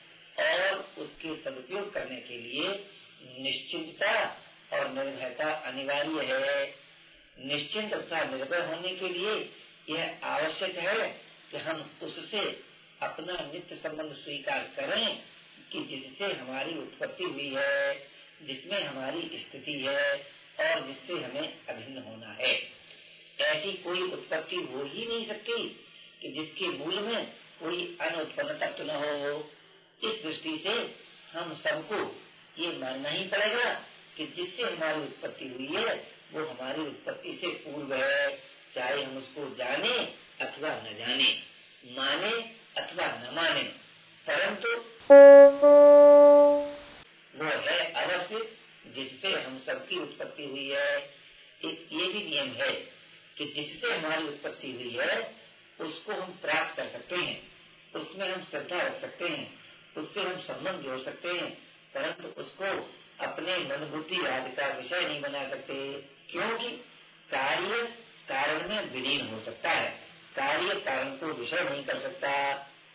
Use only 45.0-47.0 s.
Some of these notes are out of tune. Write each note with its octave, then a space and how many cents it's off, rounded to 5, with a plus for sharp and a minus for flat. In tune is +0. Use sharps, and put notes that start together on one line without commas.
C#4 +20
D4 -25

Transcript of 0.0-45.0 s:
और उसके सदुपयोग करने के लिए निश्चिंतता और निर्भयता अनिवार्य है। निश्चिंत तथा निर्भय होने के लिए यह आवश्यक है कि हम उससे अपना नित्य संबंध स्वीकार करें कि जिससे हमारी उत्पत्ति हुई है, जिसमें हमारी स्थिति है और जिससे हमें अभिन्न होना है। ऐसी कोई उत्पत्ति हो ही नहीं सकती। कि जिसके मूल में कोई अनुत्पन्न तत्व न हो, इस दृष्टि से हम सबको ये मानना ही पड़ेगा कि जिससे हमारी उत्पत्ति हुई है, वो हमारी उत्पत्ति से पूर्व है, चाहे हम उसको जाने अथवा न जाने, माने अथवा न माने। परंतु